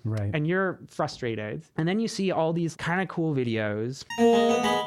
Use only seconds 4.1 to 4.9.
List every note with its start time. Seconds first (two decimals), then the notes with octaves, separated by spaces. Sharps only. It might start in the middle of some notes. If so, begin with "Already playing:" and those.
Already playing: A#5
4.18 A#3
4.33 G#3
4.49 B3
4.64 G#3 B5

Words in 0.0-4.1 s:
Right. And you're frustrated. And then you see all these kind of cool videos.